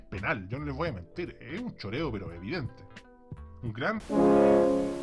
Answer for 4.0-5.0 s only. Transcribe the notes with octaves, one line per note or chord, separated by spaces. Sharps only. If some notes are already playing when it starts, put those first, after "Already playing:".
C#3 F3 G#3 C#4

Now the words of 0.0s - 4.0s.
penal, yo no les voy a mentir, es un choreo pero evidente. Un gran